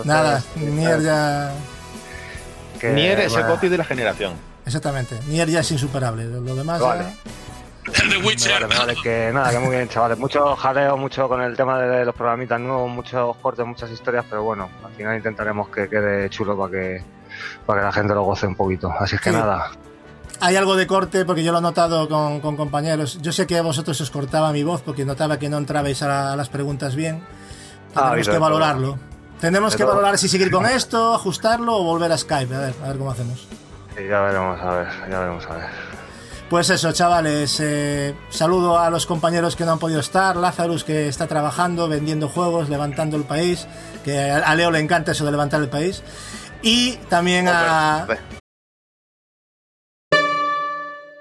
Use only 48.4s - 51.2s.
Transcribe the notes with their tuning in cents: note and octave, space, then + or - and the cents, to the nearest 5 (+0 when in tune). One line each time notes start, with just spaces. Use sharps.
D5 -15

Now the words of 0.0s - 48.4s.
Nada, Nier ya. Nier es el copy de la generación. Exactamente. Nier ya es insuperable. Lo demás. Vale. The Witcher. Vale, vale, que nada, que muy bien, chavales. Mucho jaleo, mucho con el tema de los programitas nuevos, muchos cortes, muchas historias, pero bueno, al final intentaremos que quede chulo para que para que la gente lo goce un poquito. Así es que nada. Hay algo de corte porque yo lo he notado con, compañeros. Yo sé que a vosotros os cortaba mi voz porque notaba que no entrabais a, las preguntas bien. Ah, Tenemos que valorarlo. Tenemos que valorar si seguir con esto, ajustarlo o volver a Skype. A ver, a ver cómo hacemos. ya veremos, a ver, ya veremos, a ver. Pues eso, chavales. Eh, saludo a los compañeros que no han podido estar. Lazarus que está trabajando, vendiendo juegos, levantando el país. Que a Leo le encanta eso de levantar el país. Y también a,